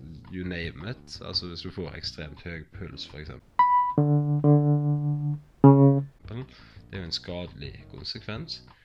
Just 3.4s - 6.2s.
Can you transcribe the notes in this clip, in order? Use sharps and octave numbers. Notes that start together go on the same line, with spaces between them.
B5
D3
D3
C#3